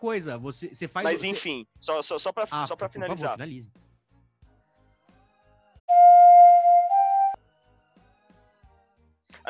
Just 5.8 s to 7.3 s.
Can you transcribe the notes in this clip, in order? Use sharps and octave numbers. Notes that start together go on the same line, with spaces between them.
F5
G5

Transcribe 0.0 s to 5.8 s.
coisa, você, você faz. Mas você... enfim, só, só, só pra, ah, só pra finalizar. Favor, finalize.